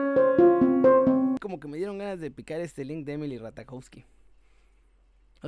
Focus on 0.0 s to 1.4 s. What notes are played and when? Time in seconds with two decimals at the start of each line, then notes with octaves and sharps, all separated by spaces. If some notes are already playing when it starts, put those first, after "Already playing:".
Already playing: C#4
0.16 C5
0.39 F4
0.61 C4
0.84 C5
1.07 C4